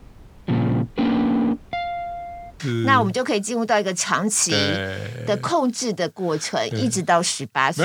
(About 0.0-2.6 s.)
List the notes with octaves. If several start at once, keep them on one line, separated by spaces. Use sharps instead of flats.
A#2 C#3 F3 G3
A#3 C#4 D4 G4 A#4 B4
F5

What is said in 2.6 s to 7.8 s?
那我们就可以进入到一个长期的控制的过程，一直到十八岁。